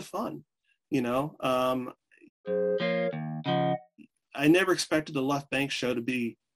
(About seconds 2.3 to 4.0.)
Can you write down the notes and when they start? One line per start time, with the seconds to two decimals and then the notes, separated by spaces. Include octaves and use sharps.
2.47 F#2 G#4 C5
2.80 F3 A#3 F4 A#4 C#5
3.13 D#2
3.46 C#3 F3 D#5 F#5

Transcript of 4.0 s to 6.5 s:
I never expected the Left Banke show to be,